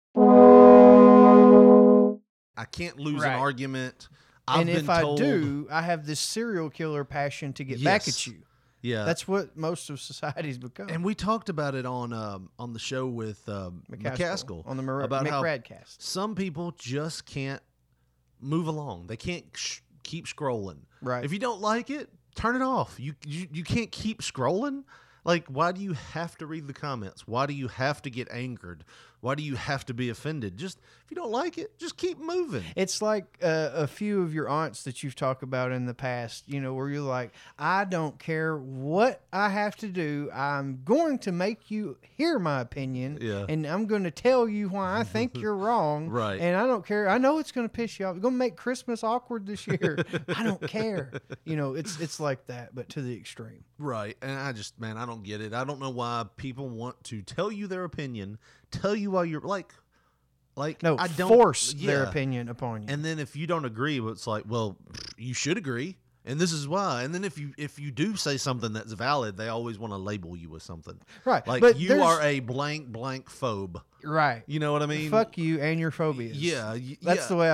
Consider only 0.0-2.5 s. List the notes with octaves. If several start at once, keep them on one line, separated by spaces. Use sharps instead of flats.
G#3 B3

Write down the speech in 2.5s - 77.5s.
I can't lose Right. an argument. I've and if I do, I have this serial killer passion to get back at you. Yeah, That's what most of society's become. And we talked about it on um, on the show with um, McCaskill, McCaskill, on the Mar- about McRadcast. some people just can't move along. They can't sh- keep scrolling. Right. If you don't like it, turn it off. You, you you can't keep scrolling. Like, why do you have to read the comments? Why do you have to get angered? Why do you have to be offended? Just if you don't like it, just keep moving. It's like uh, a few of your aunts that you've talked about in the past, you know, where you're like, I don't care what I have to do. I'm going to make you hear my opinion. Yeah. And I'm going to tell you why I think you're wrong. Right. And I don't care. I know it's going to piss you off. It's going to make Christmas awkward this year. I don't care. You know, it's it's like that, but to the extreme. Right. And I just, man, I don't get it. I don't know why people want to tell you their opinion, tell you why you're like, like, No, I don't force their opinion upon you. And then if you don't agree, it's like, well, you should agree. And this is why. And then if you if you do say something that's valid, they always want to label you with something. Right, Like but you are a blank blank phobe. right. You know what I mean? Fuck you and your phobias. Yeah, y- That's yeah. the way